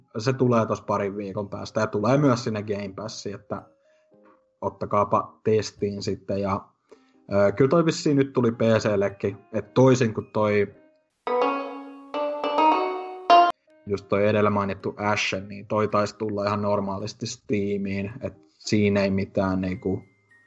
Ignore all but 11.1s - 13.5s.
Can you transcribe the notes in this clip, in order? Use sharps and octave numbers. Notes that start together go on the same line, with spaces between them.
B3
C#4
D4
D4
D#4
F#4
F4